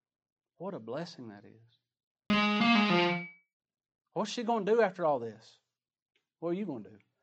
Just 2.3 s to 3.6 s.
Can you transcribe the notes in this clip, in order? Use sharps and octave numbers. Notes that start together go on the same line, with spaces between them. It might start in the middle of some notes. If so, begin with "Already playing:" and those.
Already playing: G#3
A#3
G#3
F3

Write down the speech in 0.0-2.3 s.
What a blessing that is.